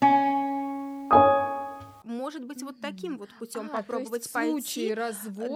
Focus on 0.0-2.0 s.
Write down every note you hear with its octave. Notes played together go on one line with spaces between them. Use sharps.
C#4
C#5 G#5 D#6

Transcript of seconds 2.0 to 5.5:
Может быть, mm-hmm. вот таким вот путем а, попробовать то есть в случае развода...